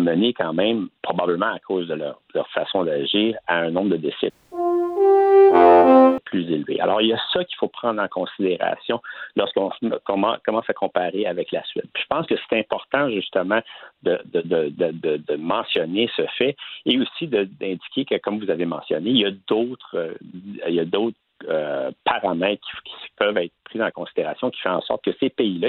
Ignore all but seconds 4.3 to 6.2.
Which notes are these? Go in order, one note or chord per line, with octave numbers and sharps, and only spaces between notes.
F4
G4
F2
C4